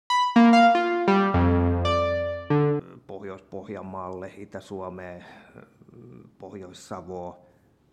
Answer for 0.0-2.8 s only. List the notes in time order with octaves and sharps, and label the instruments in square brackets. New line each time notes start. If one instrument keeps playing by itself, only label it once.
[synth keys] B5
A#3
F5
F4
G3
F2
D5
D3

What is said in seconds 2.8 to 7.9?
Pohjois-Pohjanmaalle, Itä-Suomeen, Pohjois-Savoon